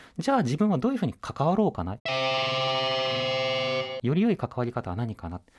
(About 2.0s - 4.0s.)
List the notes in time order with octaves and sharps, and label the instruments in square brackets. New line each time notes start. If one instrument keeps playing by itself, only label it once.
[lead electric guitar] C5 E5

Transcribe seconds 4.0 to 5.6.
より良い関わり方は何かな？